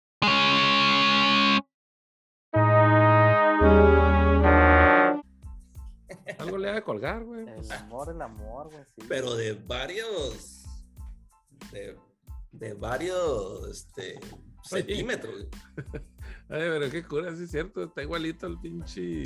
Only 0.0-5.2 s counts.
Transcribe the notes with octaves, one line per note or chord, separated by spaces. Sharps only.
G#3 C#4
A2 G#3 D#4
D#2 G3 C#4 G#4
D#3 F3 F#3 D4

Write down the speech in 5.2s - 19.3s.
Algo le ha de colgar, güey. El amor, el amor, güey, sí. pero de varios, de, de varios, este, centímetros. güey. Ay, pero qué cura, sí es cierto. Está igualito el pinche.